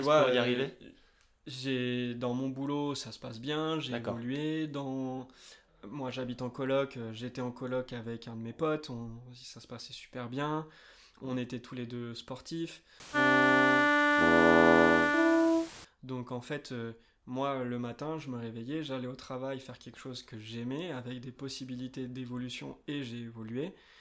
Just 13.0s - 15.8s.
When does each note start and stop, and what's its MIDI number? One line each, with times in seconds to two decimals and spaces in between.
13.15 13.81 48
13.15 15.53 62
14.20 15.03 40
15.14 15.61 64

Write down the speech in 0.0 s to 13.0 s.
pour y arriver euh, j'ai dans mon boulot ça se passe bien j'ai évolué dans moi j'habite en coloc, euh, j'étais en coloc avec un de mes potes, on, ça se passait super bien, on était tous les deux sportifs,